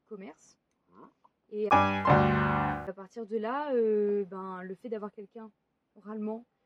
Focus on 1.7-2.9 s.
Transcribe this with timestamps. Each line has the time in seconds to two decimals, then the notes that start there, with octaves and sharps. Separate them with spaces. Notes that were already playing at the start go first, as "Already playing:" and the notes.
1.71 G2 G#5 D6
2.05 D2 G2 C6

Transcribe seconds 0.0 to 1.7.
commerce. Mhm. Et